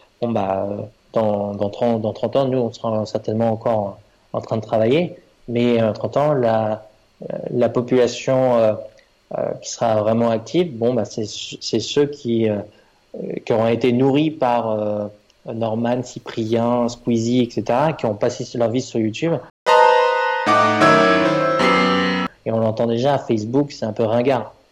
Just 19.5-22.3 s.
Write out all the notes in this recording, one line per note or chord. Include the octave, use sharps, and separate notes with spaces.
B4 C5 D#5 A5 A#5 C6
A2 D#4 F#5 D6
F#2 D#3 E4 C#5 E6 G#6
C5
F#2 B3 G4 E6 C7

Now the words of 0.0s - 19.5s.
bon bah dans, dans, 30, dans 30 ans, nous, on sera certainement encore en train de travailler. Mais en 30 ans, la, la population euh, euh, qui sera vraiment active, bon, bah, c'est ceux qui, euh, qui auront été nourris par Norman, Cyprien, Squeezie, etc., qui ont passé leur vie sur YouTube,